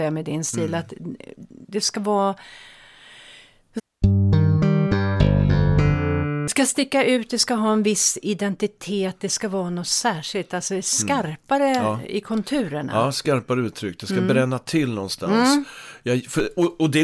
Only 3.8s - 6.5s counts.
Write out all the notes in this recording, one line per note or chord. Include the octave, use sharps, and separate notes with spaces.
G2
D#3
G3
G2
G1
F2
D3